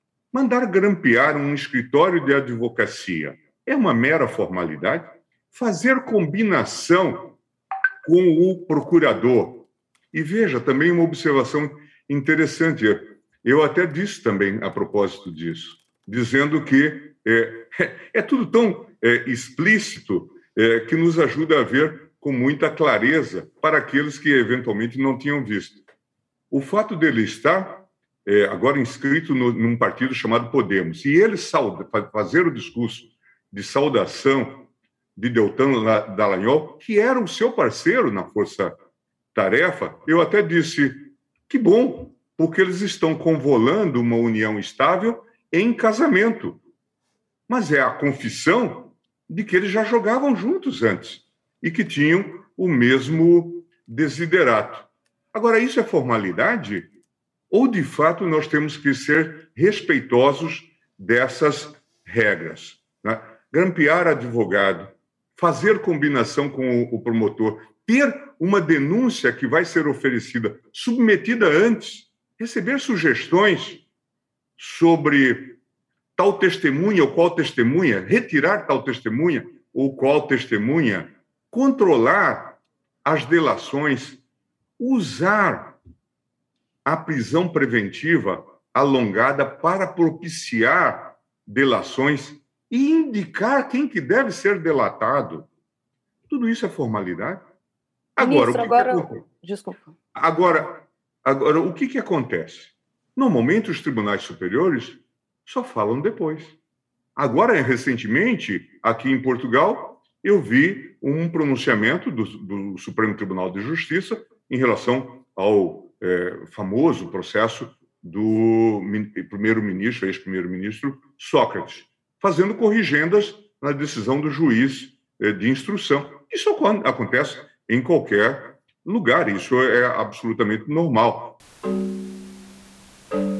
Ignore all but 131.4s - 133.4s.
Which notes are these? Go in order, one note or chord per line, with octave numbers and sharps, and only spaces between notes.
G3 C4 F#4 A4
G3 D4 A4 C5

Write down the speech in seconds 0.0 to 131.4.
mandar grampear um escritório de advocacia é uma mera formalidade? Fazer combinação com o procurador. E veja também uma observação interessante eu até disse também a propósito disso, dizendo que é, é tudo tão é, explícito é, que nos ajuda a ver com muita clareza para aqueles que eventualmente não tinham visto. O fato dele estar é, agora inscrito no, num partido chamado Podemos, e ele sauda, fazer o discurso de saudação de Deltan Dallagnol, que era o seu parceiro na Força Tarefa, eu até disse: que bom, porque eles estão convolando uma união estável em casamento. Mas é a confissão de que eles já jogavam juntos antes e que tinham o mesmo desiderato. Agora, isso é formalidade? Ou, de fato, nós temos que ser respeitosos dessas regras? Né? Grampear advogado, fazer combinação com o promotor, ter uma denúncia que vai ser oferecida, submetida antes receber sugestões sobre tal testemunha ou qual testemunha, retirar tal testemunha ou qual testemunha, controlar as delações, usar a prisão preventiva alongada para propiciar delações e indicar quem que deve ser delatado. Tudo isso é formalidade. Agora, Ministro, agora, desculpa. Agora, Agora, o que, que acontece? Normalmente, os tribunais superiores só falam depois. Agora, recentemente, aqui em Portugal, eu vi um pronunciamento do, do Supremo Tribunal de Justiça em relação ao é, famoso processo do primeiro-ministro, ex-primeiro-ministro Sócrates, fazendo corrigendas na decisão do juiz é, de instrução. Isso acontece em qualquer lugar. Isso é absolutamente normal.